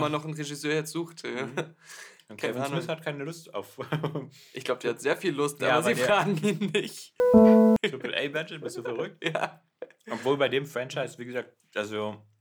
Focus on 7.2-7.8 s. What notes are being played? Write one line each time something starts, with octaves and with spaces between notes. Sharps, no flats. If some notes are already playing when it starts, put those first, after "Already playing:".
Already playing: B4
A3